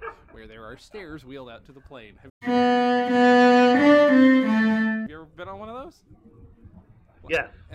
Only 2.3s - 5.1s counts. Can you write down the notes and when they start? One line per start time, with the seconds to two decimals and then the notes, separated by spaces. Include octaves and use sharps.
2.45 B3
3.11 B3
3.78 D4
4.12 C4
4.46 A3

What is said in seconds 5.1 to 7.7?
you ever been on one of those? Yeah, I